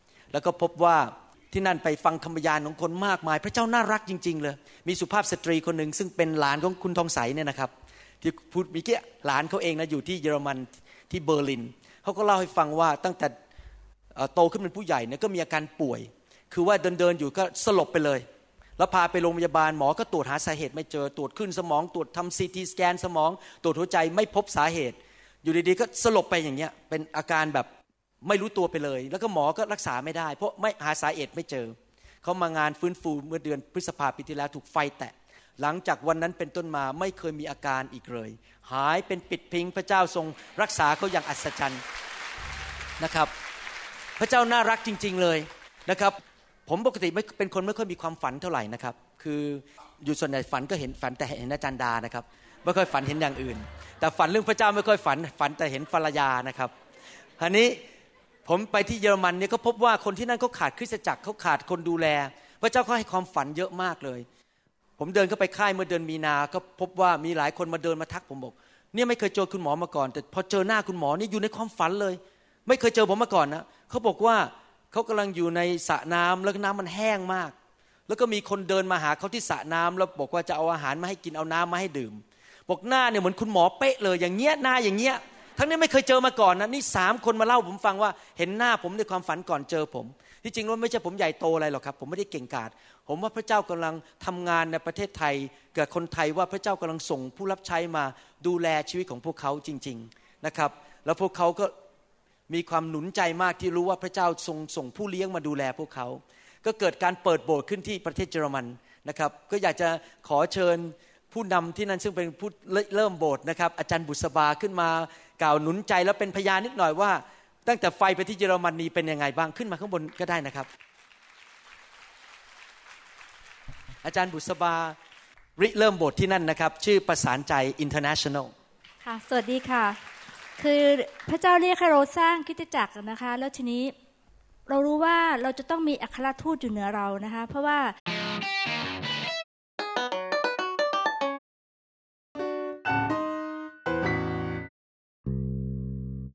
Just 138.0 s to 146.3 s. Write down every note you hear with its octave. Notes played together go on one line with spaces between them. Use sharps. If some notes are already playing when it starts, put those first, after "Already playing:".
F3 G#3
G4
D#3 A#3
F#2
D2 B4
E5 F5
G#4
B3
F#3
D5
B4
F#4
D5
G4
A5
C#4
D4 F#4
D1 C#3 F#5 A5 F#6 E7
D#4 D#5 C6
E2 E3 B4 C5 C6 F#6
A1 E2 F#4 B6
C2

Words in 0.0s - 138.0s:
แล้วก็พบว่าที่นั่นไปฟังคำบรรยายของคนมากมาย พระเจ้าน่ารักจริง ๆ เลยมีสุภาพสตรีคนหนึ่งซึ่งเป็นหลานของคุณทองใสเนี่ยนะครับที่พูดมีแค่หลานเขาเองนะอยู่ที่เยอรมันที่เบอร์ลินเขาก็เล่าให้ฟังว่าตั้งแต่โตขึ้นเป็นผู้ใหญ่เนี่ยก็มีอาการป่วยคือว่าเดินๆอยู่ก็สลบไปเลยแล้วพาไปโรงพยาบาลหมอก็ตรวจหาสาเหตุไม่เจอตรวจขึ้นสมองตรวจทำซีทีสแกนสมองตรวจหัวใจไม่พบสาเหตุอยู่ดีๆก็สลบไปอย่างเงี้ยเป็นอาการแบบไม่รู้ตัวไปเลย แล้วก็หมอก็รักษาไม่ได้ เพราะไม่หาสาเหตุไม่เจอเขามางานฟื้นฟูเมื่อเดือนพฤษภาปีที่แล้วถูกไฟแตะหลังจากวันนั้นเป็นต้นมาไม่เคยมีอาการอีกเลยหายเป็นปิดพิงพระเจ้าทรงรักษาเขาอย่างอัศจรรย์นะครับพระเจ้าน่ารักจริง ๆเลยนะครับผมปกติไม่เป็นคนไม่ค่อยมีความฝันเท่าไหร่นะครับคืออยู่ส่วนใหญ่ฝันก็เห็นฝันแต่เห็นอาจารย์ดานะครับไม่ค่อยฝันเห็นอย่างอื่นแต่ฝันเรื่องพระเจ้าไม่ค่อยฝันฝันแต่เห็นภรรยานะครับทีนี้ผมไปที่เยอรมันเนี่ยก็พบว่าคนที่นั่นเขาขาดคริสตจักรเขาขาดคนดูแลพระเจ้าเขาให้ความฝันเยอะมากเลยผมเดินเข้าไปค่ายเมื่อเดือนมีนา ก็พบว่ามีหลายคนมาเดินมาทักผมบอกเนี่ยไม่เคยเจอคุณหมอมาก่อน แต่พอเจอหน้าคุณหมอนี่อยู่ในความฝันเลยไม่เคยเจอผมมาก่อนนะเขาบอกว่าเขากำลังอยู่ในสระน้ำแล้วน้ำมันแห้งมากแล้วก็มีคนเดินมาหาเขาที่สระน้ำแล้วบอกว่าจะเอาอาหารมาให้กินเอาน้ำมาให้ดื่มบอกหน้าเนี่ยเหมือนคุณหมอเป๊ะเลย อย่างเงี้ยหน้าอย่างเงี้ยทั้งนี้ไม่เคยเจอมาก่อนนะนี่สามคนมาเล่าผมฟังว่า เห็นหน้าผมในความฝันก่อนเจอผมที่จริงแล้วไม่ใช่ผมใหญ่โตอะไรหรอกครับ ผมไม่ได้เก่งกาจผมว่าพระเจ้ากำลังทำงานในประเทศไทยกับคนไทยว่าพระเจ้ากำลังส่งผู้รับใช้มาดูแลชีวิตของพวกเขาจริง ๆนะครับแล้วพวกเขาก็มีความหนุนใจมากที่รู้ว่าพระเจ้าทรงส่งผู้เลี้ยงมาดูแลพวกเขาก็เกิดการเปิดโบสถ์ขึ้นที่ประเทศเยอรมันนะครับ ก็อยากจะขอเชิญผู้นำที่นั่นซึ่งเป็นผู้เริ่มโบสถ์นะครับ อาจารย์บุษบาขึ้นมากล่าวหนุนใจแล้วเป็นพยานนิดหน่อยว่าตั้งแต่ไฟไปที่เยอรมนนีเป็นยังไงบ้างขึ้นมาข้างบนก็ได้นะครับอาจารย์บุษบาริเริ่มบสถ์ที่นั่นนะครับ ชื่อประสานใจ International ค่ะ สวัสดีค่ะคือพระเจ้าเรียกให้เราสร้างคิตจักรนะคะ แล้วทีนี้เรารู้ว่าเราจะต้องมีอัครทูตอยู่เหนือเรานะคะ เพราะว่า